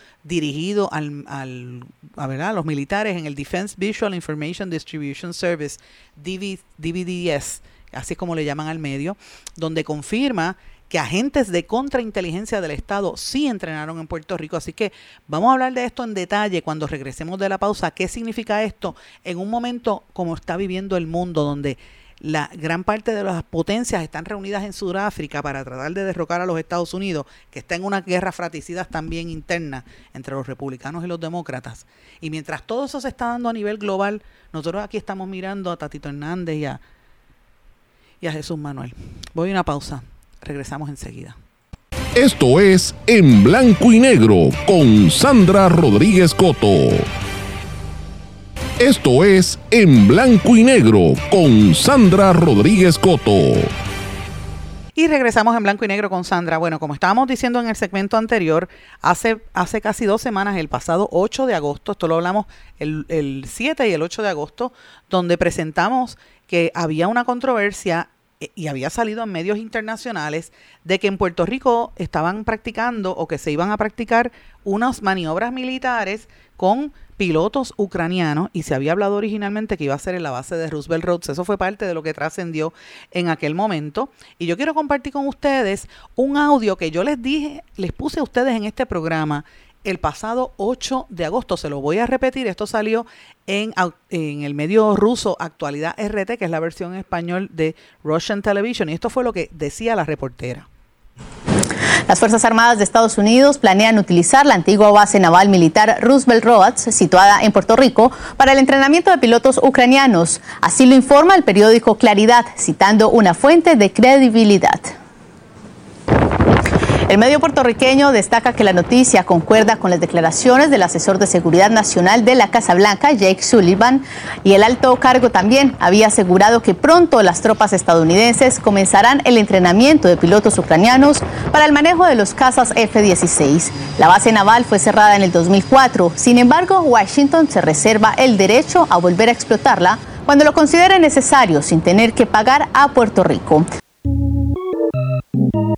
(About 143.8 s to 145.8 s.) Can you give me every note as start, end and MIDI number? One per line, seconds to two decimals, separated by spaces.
144.05 144.54 39
144.05 144.54 45
144.05 144.54 61
144.56 144.73 66
144.56 144.73 85
144.73 144.90 64
144.73 144.90 69
144.73 144.90 70
144.73 144.90 74
144.94 145.20 48
144.94 145.20 75
144.94 145.20 88
145.34 145.50 48
145.34 145.50 55
145.34 145.50 56
145.34 145.50 58
145.34 145.50 60
145.54 145.74 45
145.54 145.74 56
145.54 145.74 64
145.54 145.74 75
145.54 145.74 82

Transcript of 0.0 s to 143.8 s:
dirigido al, al a, ¿verdad? a los militares en el Defense Visual Information Distribution Service, DVDS, así es como le llaman al medio, donde confirma que agentes de contrainteligencia del Estado sí entrenaron en Puerto Rico. Así que vamos a hablar de esto en detalle cuando regresemos de la pausa. ¿Qué significa esto en un momento como está viviendo el mundo, donde la gran parte de las potencias están reunidas en Sudáfrica para tratar de derrocar a los Estados Unidos, que está en una guerra fratricida también interna entre los republicanos y los demócratas. Y mientras todo eso se está dando a nivel global, nosotros aquí estamos mirando a Tatito Hernández y a, y a Jesús Manuel. Voy a una pausa. Regresamos enseguida. Esto es En Blanco y Negro con Sandra Rodríguez Coto. Esto es En Blanco y Negro con Sandra Rodríguez Coto. Y regresamos en blanco y negro con Sandra. Bueno, como estábamos diciendo en el segmento anterior, hace, hace casi dos semanas, el pasado 8 de agosto, esto lo hablamos el, el 7 y el 8 de agosto, donde presentamos que había una controversia eh, y había salido en medios internacionales de que en Puerto Rico estaban practicando o que se iban a practicar unas maniobras militares con pilotos ucranianos y se había hablado originalmente que iba a ser en la base de Roosevelt Roads. Eso fue parte de lo que trascendió en aquel momento. Y yo quiero compartir con ustedes un audio que yo les dije, les puse a ustedes en este programa el pasado 8 de agosto. Se lo voy a repetir. Esto salió en, en, el medio ruso Actualidad RT, que es la versión en español de Russian Television. Y esto fue lo que decía la reportera. Las Fuerzas Armadas de Estados Unidos planean utilizar la antigua base naval militar Roosevelt Roads, situada en Puerto Rico, para el entrenamiento de pilotos ucranianos. Así lo informa el periódico Claridad, citando una fuente de credibilidad. El medio puertorriqueño destaca que la noticia concuerda con las declaraciones del asesor de seguridad nacional de la Casa Blanca, Jake Sullivan, y el alto cargo también había asegurado que pronto las tropas estadounidenses comenzarán el entrenamiento de pilotos ucranianos para el manejo de los cazas F-16. La base naval fue cerrada en el 2004, sin embargo, Washington se reserva el derecho a volver a explotarla cuando lo considere necesario sin tener que pagar a Puerto Rico.